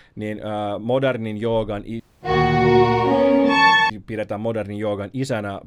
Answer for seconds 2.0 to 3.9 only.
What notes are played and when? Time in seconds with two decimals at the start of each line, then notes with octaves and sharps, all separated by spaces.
2.24 D2 A#2 D#3 F#4
2.64 A#4
3.07 B3 C#4
3.45 A5 C#6